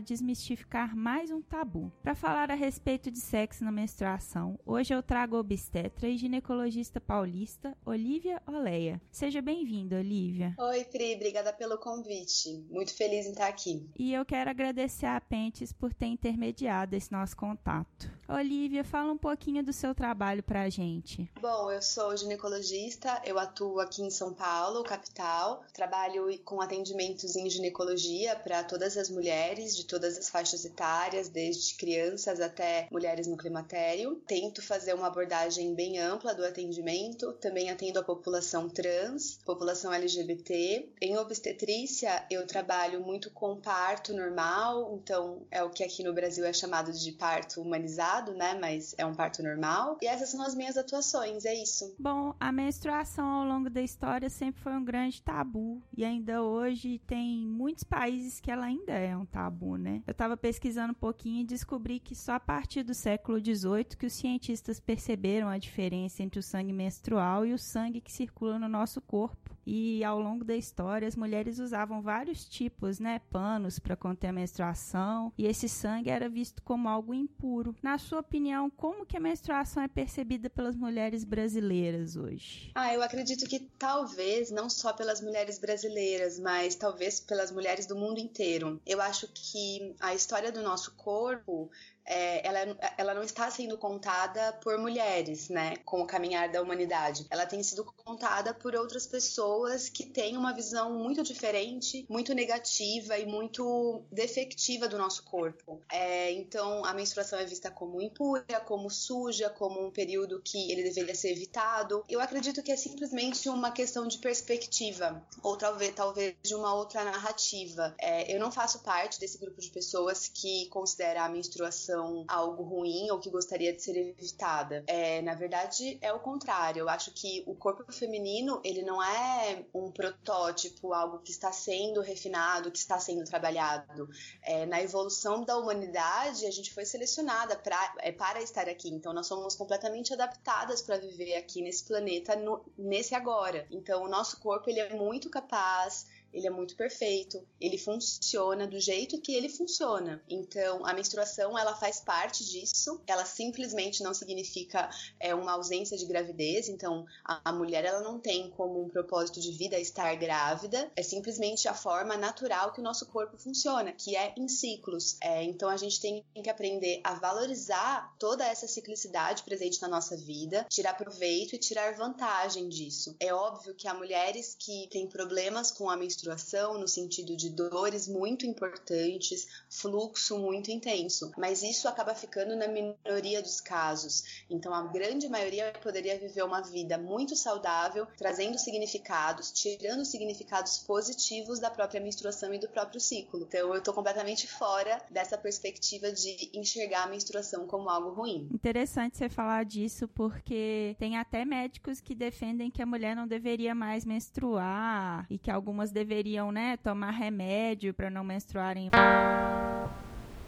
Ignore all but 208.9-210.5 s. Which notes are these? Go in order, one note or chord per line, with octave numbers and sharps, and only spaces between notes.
G3 A#3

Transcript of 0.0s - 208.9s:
desmistificar mais um tabu. Para falar a respeito de sexo na menstruação, hoje eu trago a obstetra e ginecologista paulista, Olivia Oleia. Seja bem-vinda, Olivia. Oi, Pri, obrigada pelo convite. Muito feliz em estar aqui. E eu quero agradecer a Pentes por ter intermediado esse nosso contato. Olivia, fala um pouquinho do seu trabalho pra gente. Bom, eu sou ginecologista, eu atuo aqui em São Paulo, capital. Trabalho com atendimentos em ginecologia para todas as mulheres de todas as faixas etárias, desde crianças até mulheres no climatério. Tento fazer uma abordagem bem ampla do atendimento. Também atendo a população trans, população LGBT. Em obstetrícia, eu trabalho muito com parto normal, então é o que aqui no Brasil é chamado de parto humanizado, né? Mas é um parto normal. E essas são as minhas atuações, é isso. Bom, a menstruação ao longo da história sempre foi um grande tabu. E ainda hoje tem muitos países que ela ainda é um tabu, né? Eu tava pesquisando um pouquinho e descobri que só a partir do século XVIII que os cientistas perceberam a diferença entre o sangue menstrual e o sangue que circula no nosso corpo. E ao longo da história, as mulheres usavam vários tipos, né, panos para conter a menstruação, e esse sangue era visto como algo impuro. Na sua opinião, como que a menstruação é percebida pelas mulheres brasileiras hoje? Ah, eu acredito que talvez não só pelas mulheres brasileiras, mas talvez pelas mulheres do mundo inteiro. Eu acho que a história do nosso corpo é, ela, ela não está sendo contada por mulheres, né, com o caminhar da humanidade. Ela tem sido contada por outras pessoas que têm uma visão muito diferente, muito negativa e muito defectiva do nosso corpo. É, então, a menstruação é vista como impura, como suja, como um período que ele deveria ser evitado. Eu acredito que é simplesmente uma questão de perspectiva, ou talvez, talvez de uma outra narrativa. É, eu não faço parte desse grupo de pessoas que considera a menstruação algo ruim ou que gostaria de ser evitada. É, na verdade, é o contrário. Eu acho que o corpo feminino, ele não é um protótipo, algo que está sendo refinado, que está sendo trabalhado. É, na evolução da humanidade, a gente foi selecionada pra, é, para estar aqui. Então, nós somos completamente adaptadas para viver aqui nesse planeta, no, nesse agora. Então, o nosso corpo, ele é muito capaz ele é muito perfeito, ele funciona do jeito que ele funciona. Então, a menstruação, ela faz parte disso, ela simplesmente não significa é, uma ausência de gravidez, então a, a mulher, ela não tem como um propósito de vida estar grávida, é simplesmente a forma natural que o nosso corpo funciona, que é em ciclos. É, então, a gente tem que aprender a valorizar toda essa ciclicidade presente na nossa vida, tirar proveito e tirar vantagem disso. É óbvio que há mulheres que têm problemas com a menstruação menstruação no sentido de dores muito importantes, fluxo muito intenso, mas isso acaba ficando na minoria dos casos. Então a grande maioria poderia viver uma vida muito saudável, trazendo significados, tirando significados positivos da própria menstruação e do próprio ciclo. Então eu tô completamente fora dessa perspectiva de enxergar a menstruação como algo ruim. Interessante você falar disso porque tem até médicos que defendem que a mulher não deveria mais menstruar e que algumas deveriam, né, tomar remédio para não menstruarem